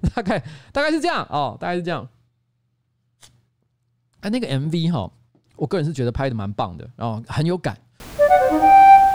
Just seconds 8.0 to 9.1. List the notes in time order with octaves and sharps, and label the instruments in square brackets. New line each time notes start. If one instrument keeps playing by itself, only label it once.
[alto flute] D5
F#5
C5
D#4
G5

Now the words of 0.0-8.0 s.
大概大概是这样哦，大概是这样。哎，那个 MV 哈。我个人是觉得拍的蛮棒的，然后很有感，